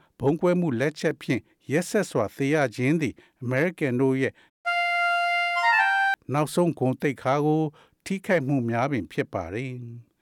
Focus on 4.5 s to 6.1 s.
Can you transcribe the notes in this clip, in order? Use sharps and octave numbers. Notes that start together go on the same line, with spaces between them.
F5
C6
A#5
A5
G5